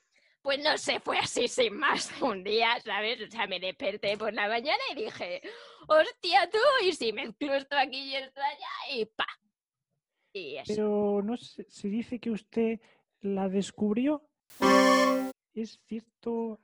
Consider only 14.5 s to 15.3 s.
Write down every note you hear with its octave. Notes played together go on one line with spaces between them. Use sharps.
G3 C4 D5 C6 C#6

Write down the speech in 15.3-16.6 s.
¿Es cierto?